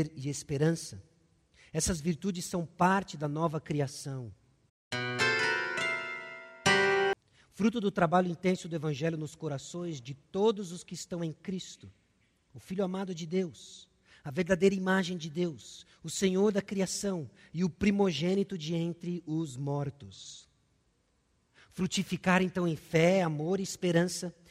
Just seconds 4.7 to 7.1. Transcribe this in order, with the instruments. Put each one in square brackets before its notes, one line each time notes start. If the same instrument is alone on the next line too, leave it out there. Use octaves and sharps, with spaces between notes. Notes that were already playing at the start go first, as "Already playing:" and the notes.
[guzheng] B2
F4 A4 C5
A#4 B4
E5 F5
G3 F#4 G4 A#4 C5 B5